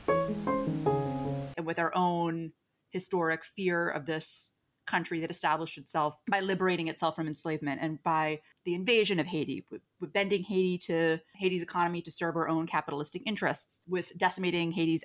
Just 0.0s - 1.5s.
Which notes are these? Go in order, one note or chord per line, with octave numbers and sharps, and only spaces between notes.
E3 C#5 C#6
G#3
C#4 C5 C6
D#3
C#3 G#4 G#5
C4
C#3